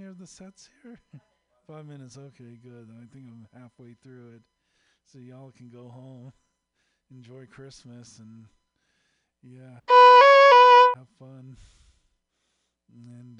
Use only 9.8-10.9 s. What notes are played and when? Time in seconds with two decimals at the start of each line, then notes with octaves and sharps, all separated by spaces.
9.90 B4
10.21 C#5
10.51 B4